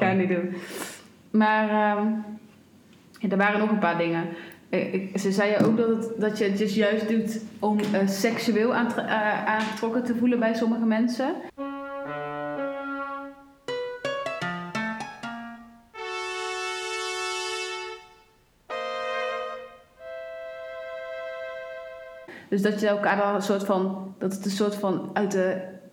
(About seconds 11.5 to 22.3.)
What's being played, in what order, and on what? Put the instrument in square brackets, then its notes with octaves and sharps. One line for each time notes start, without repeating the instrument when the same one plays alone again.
[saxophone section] C#4
D3
C#4
[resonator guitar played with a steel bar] B4
C#5
E5
F3
A3
G#5
A#3
[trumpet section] F#4 A4
[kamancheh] A#3 C5 [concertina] D#5
[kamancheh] C5 E5